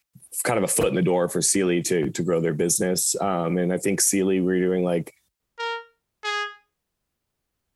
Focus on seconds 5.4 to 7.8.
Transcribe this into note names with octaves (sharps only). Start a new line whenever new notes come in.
A#4
G#4